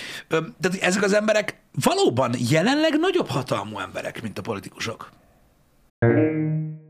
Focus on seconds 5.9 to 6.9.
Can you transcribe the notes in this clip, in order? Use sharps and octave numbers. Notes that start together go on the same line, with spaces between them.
A#2
D3
D#3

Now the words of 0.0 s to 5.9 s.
Ö, tehát ezek az emberek valóban jelenleg nagyobb hatalmú emberek, mint a politikusok.